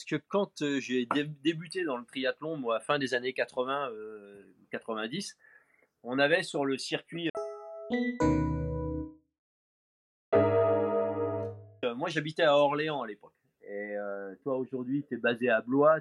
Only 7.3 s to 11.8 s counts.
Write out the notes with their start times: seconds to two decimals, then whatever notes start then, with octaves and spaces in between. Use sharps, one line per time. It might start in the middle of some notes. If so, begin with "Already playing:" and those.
7.35 G#4 E5
7.90 A#3 B3 B6
8.20 D2 B2 D#3 C#4 D#4 B4
10.33 G#2 D4 G#4 A#4 E5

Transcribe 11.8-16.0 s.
Euh, moi, j'habitais à Orléans à l'époque. Et toi, aujourd'hui, tu es basé à Blois.